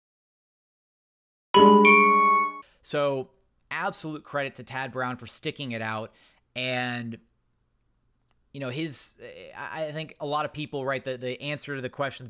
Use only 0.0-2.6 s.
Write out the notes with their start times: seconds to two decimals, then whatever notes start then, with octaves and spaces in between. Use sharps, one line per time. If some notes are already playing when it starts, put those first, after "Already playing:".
1.54 G3 G#3 D4 B5
1.85 C#6 D7